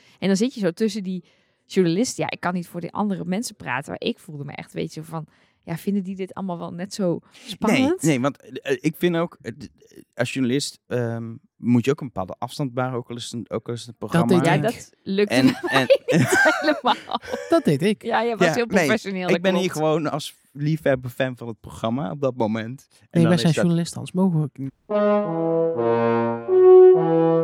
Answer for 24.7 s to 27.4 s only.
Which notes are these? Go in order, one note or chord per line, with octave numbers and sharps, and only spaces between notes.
G#3
E3
A#2
F#4
E3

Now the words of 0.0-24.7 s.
En dan zit je zo tussen die journalisten. Ja, ik kan niet voor die andere mensen praten. Maar ik voelde me echt, weet je, van... ja, vinden die dit allemaal wel net zo spannend? Nee, nee want eh, ik vind ook, eh, eh, als journalist ehm, moet je ook een bepaalde afstand bewaren, ook al is het ook al is het een programma. deed Ja, ik. dat lukt En, en, helemaal. Dat deed ik. Ja, je was Ja, heel nee, professioneel. dat ik ben hier gewoon als liefhebber fan van het programma op dat moment. En Nee, wij zijn dat- journalisten, anders mogen we...